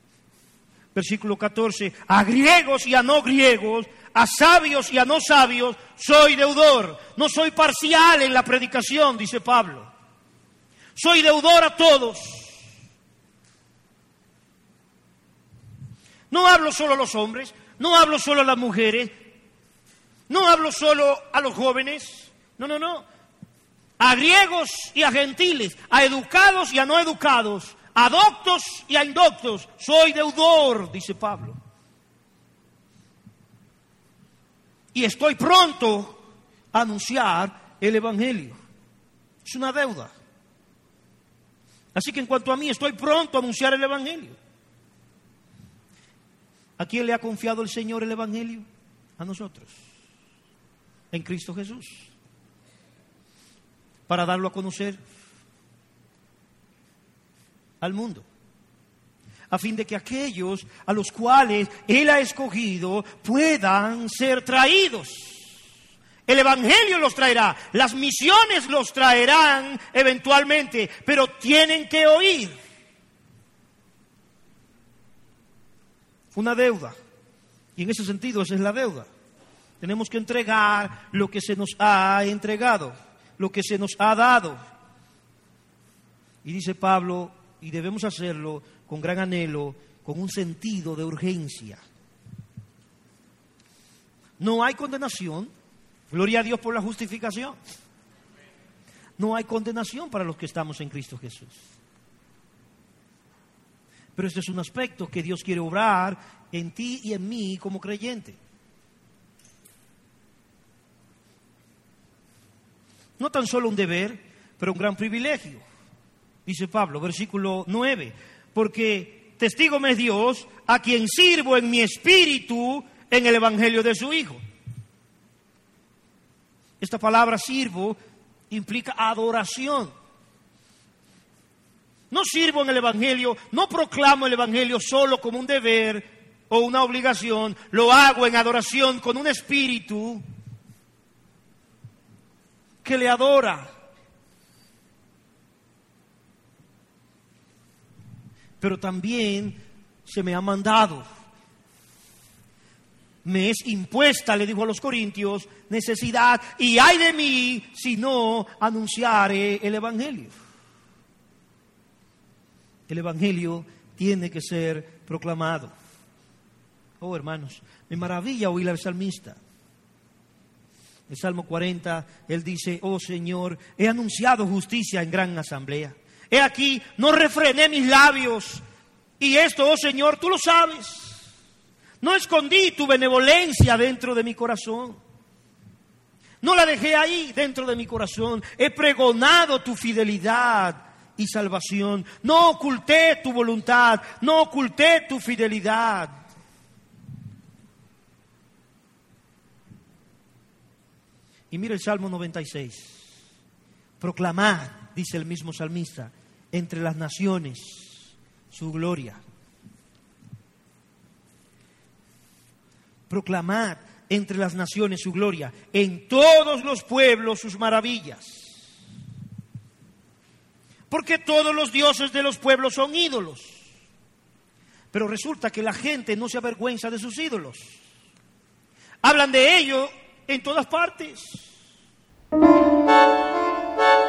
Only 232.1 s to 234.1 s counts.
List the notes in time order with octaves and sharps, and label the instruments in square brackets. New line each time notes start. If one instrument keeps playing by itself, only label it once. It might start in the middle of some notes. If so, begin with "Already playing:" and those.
[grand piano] D#4
[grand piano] D4 E4 [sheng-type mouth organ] F4
[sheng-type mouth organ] A4 C#5 F#5 A5
F4
A4 C#5 F#5 A5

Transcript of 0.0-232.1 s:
Versículo 14, a griegos y a no griegos, a sabios y a no sabios, soy deudor. No soy parcial en la predicación, dice Pablo. Soy deudor a todos. No hablo solo a los hombres, no hablo solo a las mujeres, no hablo solo a los jóvenes. No, no, no a griegos y a gentiles, a educados y a no educados, a doctos y a indoctos. Soy deudor, dice Pablo. Y estoy pronto a anunciar el Evangelio. Es una deuda. Así que en cuanto a mí, estoy pronto a anunciar el Evangelio. ¿A quién le ha confiado el Señor el Evangelio? A nosotros. En Cristo Jesús para darlo a conocer al mundo, a fin de que aquellos a los cuales Él ha escogido puedan ser traídos. El Evangelio los traerá, las misiones los traerán eventualmente, pero tienen que oír. Una deuda. Y en ese sentido esa es la deuda. Tenemos que entregar lo que se nos ha entregado lo que se nos ha dado. Y dice Pablo, y debemos hacerlo con gran anhelo, con un sentido de urgencia. No hay condenación, gloria a Dios por la justificación. No hay condenación para los que estamos en Cristo Jesús. Pero este es un aspecto que Dios quiere obrar en ti y en mí como creyente. No tan solo un deber, pero un gran privilegio. Dice Pablo, versículo 9, porque testigo me es Dios, a quien sirvo en mi espíritu en el Evangelio de su Hijo. Esta palabra sirvo implica adoración. No sirvo en el Evangelio, no proclamo el Evangelio solo como un deber o una obligación, lo hago en adoración con un espíritu que le adora. Pero también se me ha mandado. Me es impuesta, le dijo a los corintios, necesidad, y hay de mí si no anunciare el Evangelio. El Evangelio tiene que ser proclamado. Oh, hermanos, me maravilla oír al salmista. El Salmo 40, él dice, oh Señor, he anunciado justicia en gran asamblea. He aquí, no refrené mis labios. Y esto, oh Señor, tú lo sabes. No escondí tu benevolencia dentro de mi corazón. No la dejé ahí dentro de mi corazón. He pregonado tu fidelidad y salvación. No oculté tu voluntad. No oculté tu fidelidad. Y mira el Salmo 96. Proclamad, dice el mismo salmista, entre las naciones su gloria. Proclamad entre las naciones su gloria, en todos los pueblos sus maravillas. Porque todos los dioses de los pueblos son ídolos. Pero resulta que la gente no se avergüenza de sus ídolos. Hablan de ello en todas partes.